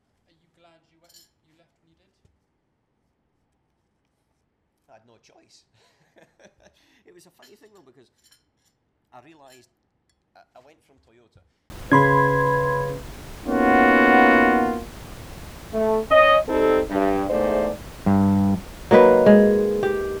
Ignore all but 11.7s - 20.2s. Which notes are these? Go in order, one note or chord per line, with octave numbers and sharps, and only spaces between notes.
C#3 B4 B5 C6 G#6
A#3 B3 C#4 D#4 F4 F#4
A3
C#4 D#5
G3 C4 D#4 A4
G2
E2 G#2 A3 C5 D5
G2
F#3 A#3 D#4 B4
G#3
G4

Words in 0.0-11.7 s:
Are you glad you went you left when you did? I had no choice. it was a funny thing though because I realised I, I went from Toyota